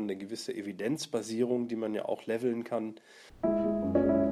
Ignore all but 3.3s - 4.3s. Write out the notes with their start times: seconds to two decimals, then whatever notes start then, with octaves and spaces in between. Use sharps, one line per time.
3.43 G#3 E4
3.64 G#3
3.82 F#2
3.95 C#4
4.02 G#3
4.09 E4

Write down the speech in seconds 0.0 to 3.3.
eine gewisse Evidenzbasierung, die man ja auch leveln kann,